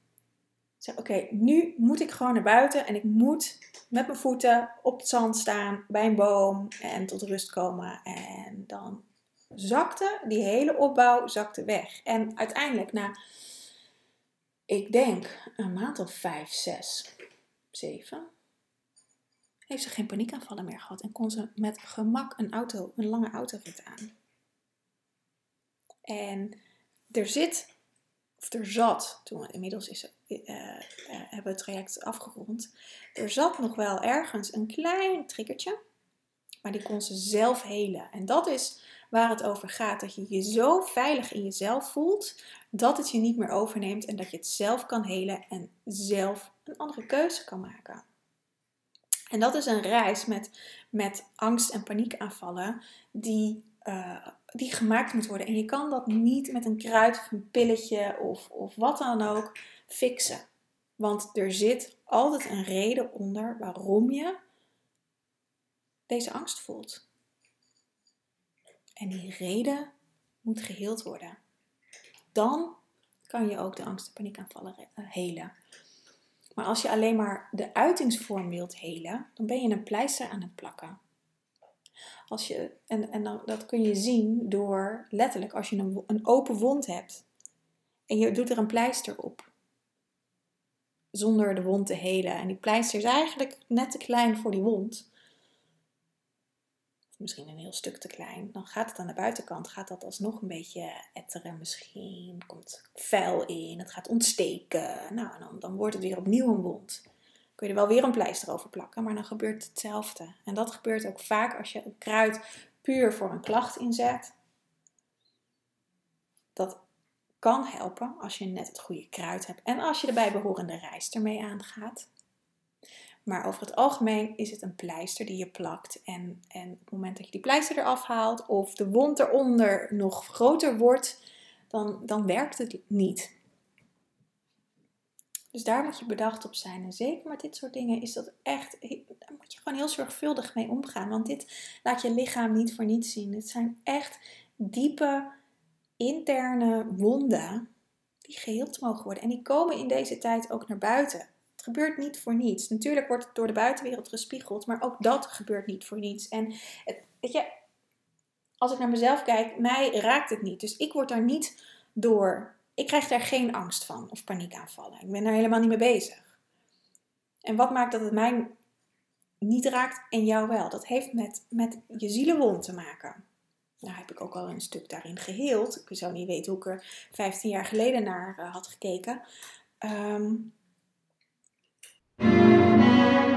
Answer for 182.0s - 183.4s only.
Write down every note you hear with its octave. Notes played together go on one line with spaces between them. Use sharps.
G2 B2 A3 F4
B3 C#4